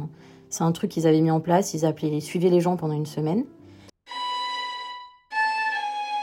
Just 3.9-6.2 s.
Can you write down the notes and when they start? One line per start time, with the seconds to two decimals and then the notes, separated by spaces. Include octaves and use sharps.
4.09 B5
5.32 A5
5.74 G#5